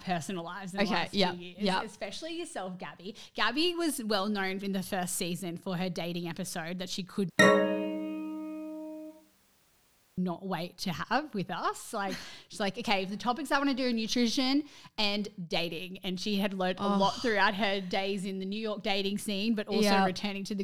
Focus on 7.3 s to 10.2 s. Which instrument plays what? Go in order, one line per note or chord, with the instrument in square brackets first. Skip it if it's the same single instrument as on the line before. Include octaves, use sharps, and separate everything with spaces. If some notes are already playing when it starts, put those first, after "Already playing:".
[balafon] G3 [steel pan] G#3 B4 C#5 [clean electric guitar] D#4 [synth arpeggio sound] A#6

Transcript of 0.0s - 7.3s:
personal lives in the Okay, last yeah, few years, yeah. especially yourself, Gabby. Gabby was well known in the first season for her dating episode that she could